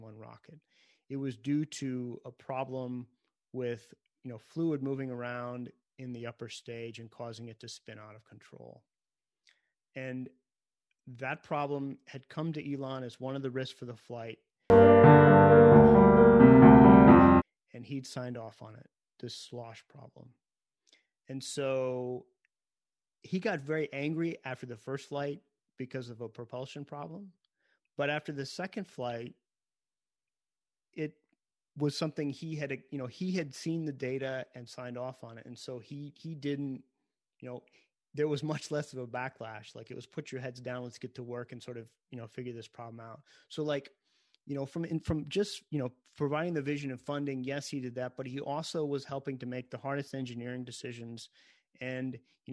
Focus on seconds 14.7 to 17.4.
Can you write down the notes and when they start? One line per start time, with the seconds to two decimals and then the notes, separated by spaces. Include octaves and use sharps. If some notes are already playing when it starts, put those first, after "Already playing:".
Already playing: G2 A#3
14.81 D4
15.04 D3
15.27 G2
15.49 A#3
15.71 D2
15.95 G3
16.17 A#3
16.40 C3
16.62 D2
16.84 G3
17.08 F2